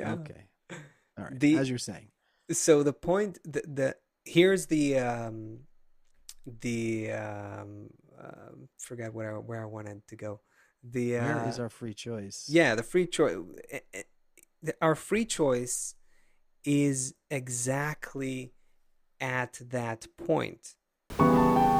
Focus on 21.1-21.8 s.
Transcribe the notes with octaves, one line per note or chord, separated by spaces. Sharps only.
C#3 E3 G3 B3 C#6
A5
G5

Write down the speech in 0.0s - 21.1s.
Yeah. Okay. All right. The- As you're saying. so the point the, the here's the um the um uh, forget where I, where I wanted to go the uh, Where is our free choice? Yeah, the free choice. Our free choice is exactly at that point,